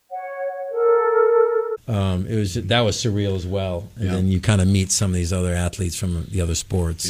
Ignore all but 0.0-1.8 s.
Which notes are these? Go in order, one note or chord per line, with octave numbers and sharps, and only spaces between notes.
C#5 F#5
A4 A#4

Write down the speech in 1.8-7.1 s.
Um, it was that was surreal as well. And yeah. then you kind of meet some of these other athletes from the other sports.